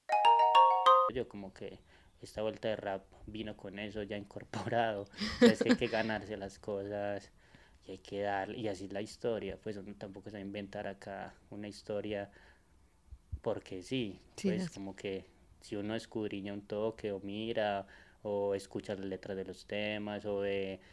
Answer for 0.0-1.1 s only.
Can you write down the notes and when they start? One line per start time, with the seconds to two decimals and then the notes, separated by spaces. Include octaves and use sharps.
0.09 D#5 F#5 G#5
0.25 A#4 A#5
0.39 D#5 F#5 A#5
0.55 C5 A#5 C#6
0.70 F#5
0.86 C5 C6 D#6